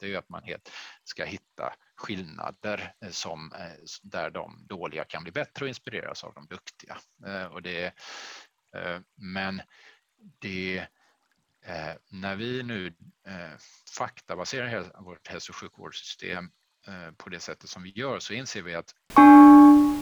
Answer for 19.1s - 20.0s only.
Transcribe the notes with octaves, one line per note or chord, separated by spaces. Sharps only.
D4 G#5 C#6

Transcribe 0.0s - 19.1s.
Det är ju att man helt ska hitta skillnader eh, som, eh, där de dåliga kan bli bättre och inspireras av de duktiga. Eh, och det, men det när vi nu faktabaserar vårt hälso och sjukvårdssystem på det sättet som vi gör så inser vi att